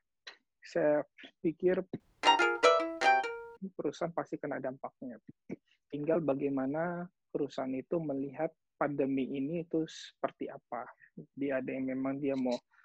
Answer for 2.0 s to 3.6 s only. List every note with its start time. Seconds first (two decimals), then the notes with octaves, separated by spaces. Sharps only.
2.23 D3 E3 G3 A#5
2.39 F4 G#4 A#4
2.63 A#4 B4 D5 E5
2.80 E4
3.01 C3 F#3 D#4 G5
3.23 A#4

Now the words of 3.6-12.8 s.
perusahaan pasti kena dampaknya. Tinggal bagaimana perusahaan itu melihat pandemi ini itu seperti apa. Dia ada yang memang dia mau